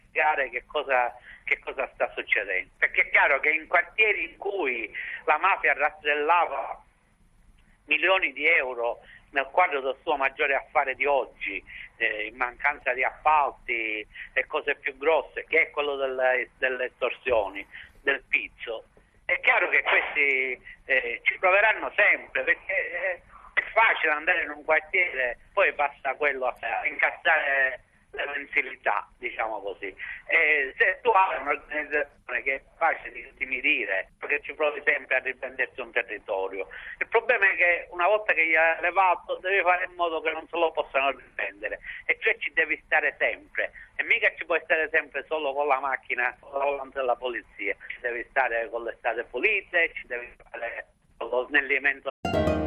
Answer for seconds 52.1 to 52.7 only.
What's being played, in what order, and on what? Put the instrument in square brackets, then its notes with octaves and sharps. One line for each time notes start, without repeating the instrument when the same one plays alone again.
[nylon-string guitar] F5
D#2 D#3 G#3 E5
D#5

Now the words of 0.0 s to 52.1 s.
spiegare che cosa, che cosa sta succedendo. Perché è chiaro che in quartieri in cui la mafia rastrellava milioni di euro nel quadro del suo maggiore affare di oggi, eh, in mancanza di appalti e cose più grosse, che è quello delle, delle estorsioni, del pizzo, è chiaro che questi eh, ci proveranno sempre perché è facile andare in un quartiere, poi basta quello a incassare le mensilità, diciamo così. E se tu hai un'organizzazione che è facile di intimidire, perché ci provi sempre a riprendersi un territorio, il problema è che una volta che gli hai levato devi fare in modo che non se lo possano riprendere. E cioè ci devi stare sempre. E mica ci puoi stare sempre solo con la macchina con la volante della polizia, ci devi stare con le strade pulite, ci devi stare con lo snellimento